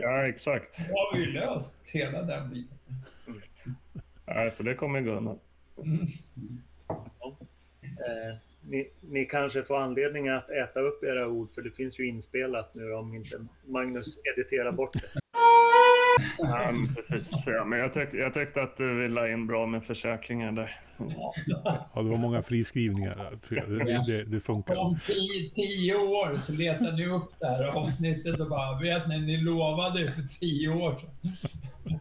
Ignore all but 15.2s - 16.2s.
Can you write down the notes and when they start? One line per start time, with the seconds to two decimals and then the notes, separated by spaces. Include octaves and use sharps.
15.36 A#4
15.73 B4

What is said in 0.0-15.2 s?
Ja, exakt. Då har vi ju löst hela den biten. Ja, så det kommer gå undan. Mm. Ja. Ni, ni, kanske får anledning att äta upp era ord för det finns ju inspelat nu om inte Magnus editerar bort det.